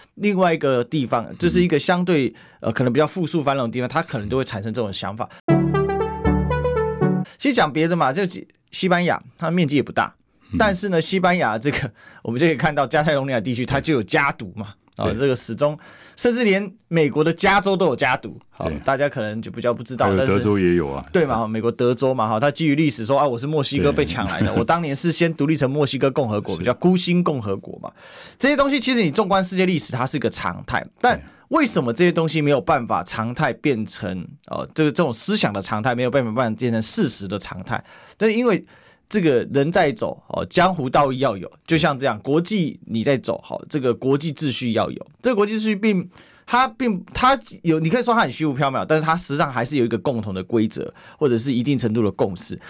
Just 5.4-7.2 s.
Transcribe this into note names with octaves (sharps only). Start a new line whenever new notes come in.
D2 D3 F#3 E4
G4
G4
A4
D2 D3 F#3 A4
B4
B4
A4
D3 F#3 F#4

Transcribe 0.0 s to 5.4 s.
另外一个地方，就是一个相对呃可能比较富庶繁荣的地方，它可能都会产生这种想法。